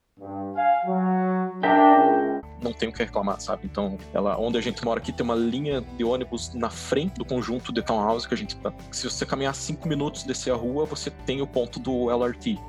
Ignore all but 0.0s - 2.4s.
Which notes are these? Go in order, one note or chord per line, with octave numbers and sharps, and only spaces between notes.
G2
F5 G#5
F#3
D4 A#4 E5 G5
C#2